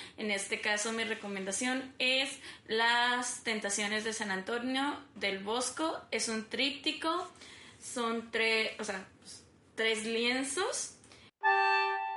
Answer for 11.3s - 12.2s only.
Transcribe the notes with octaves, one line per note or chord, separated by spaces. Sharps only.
G4 G5 A5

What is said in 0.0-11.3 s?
En este caso mi recomendación es Las Tentaciones de San Antonio del Bosco. Es un tríptico, son tres, o sea, tres lienzos